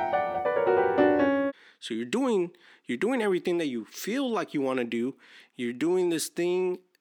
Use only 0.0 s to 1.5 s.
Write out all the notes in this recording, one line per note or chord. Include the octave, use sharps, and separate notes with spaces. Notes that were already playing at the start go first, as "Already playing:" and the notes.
Already playing: E5 F#5 G5 A#5
D5 F#5
D5 F#5
B4 D5
A#4 C#5
F#4 A#4
G4 B4
D4 F#4
C#4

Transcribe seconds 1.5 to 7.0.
So you're doing you're doing everything that you feel like you want to do. You're doing this thing